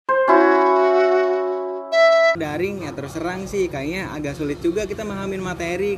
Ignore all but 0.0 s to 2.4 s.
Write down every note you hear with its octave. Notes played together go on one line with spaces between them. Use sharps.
C5
C#4 E4 F#4
E5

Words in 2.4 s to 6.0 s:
daring ya terus terang sih kayaknya agak sulit juga kita memahami materi